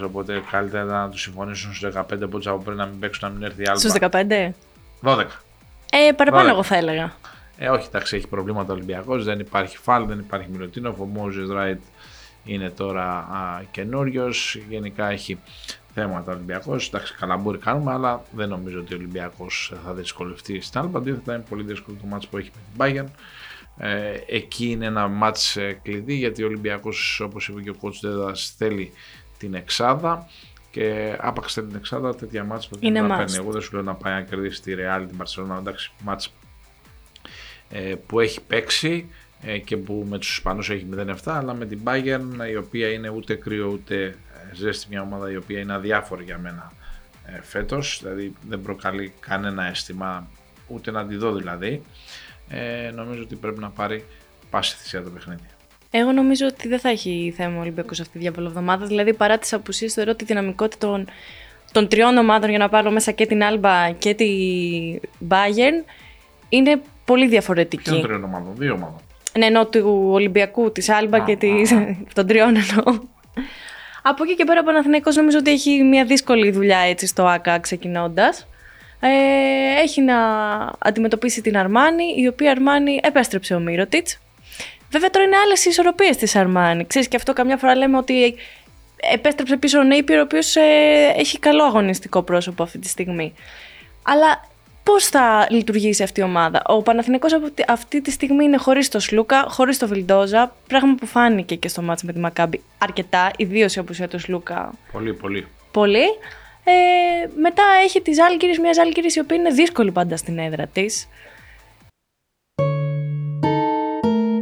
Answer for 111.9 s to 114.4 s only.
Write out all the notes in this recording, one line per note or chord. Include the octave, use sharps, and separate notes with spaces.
D3 C#5
D#4 A4
A3 A#4